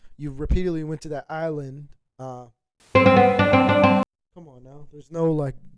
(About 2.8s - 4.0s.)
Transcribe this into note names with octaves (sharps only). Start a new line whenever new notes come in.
C4
C4
B3
D4
C4
D4
C4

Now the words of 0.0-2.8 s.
you repeatedly went to that island. Uh,